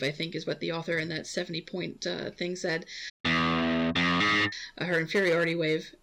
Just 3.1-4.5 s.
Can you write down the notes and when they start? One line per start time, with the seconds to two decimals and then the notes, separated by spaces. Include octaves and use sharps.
3.25 E2
3.96 F2
4.20 G#2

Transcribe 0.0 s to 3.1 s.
I think is what the author in that seventy point uh, thing said.